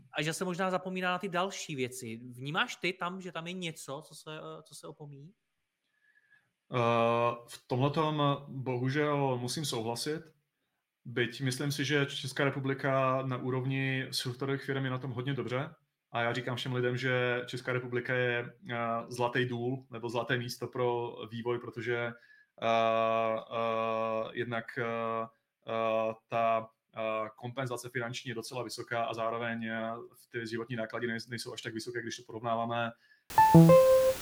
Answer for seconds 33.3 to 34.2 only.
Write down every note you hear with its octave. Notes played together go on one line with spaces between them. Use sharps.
A5
E3
C5